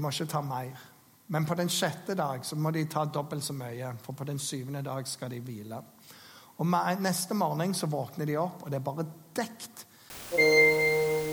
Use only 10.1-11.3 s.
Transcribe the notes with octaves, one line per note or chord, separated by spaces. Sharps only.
F3
D#3 C7